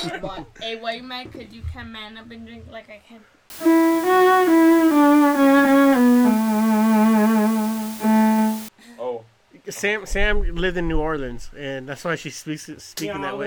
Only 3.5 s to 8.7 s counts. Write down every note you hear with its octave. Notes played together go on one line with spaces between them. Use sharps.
E4
F#4
E4
D4
C#4
C#4
B3
A3
A3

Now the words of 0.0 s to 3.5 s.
What? Hey, why you mad? Cause you can't man up and drink like I can.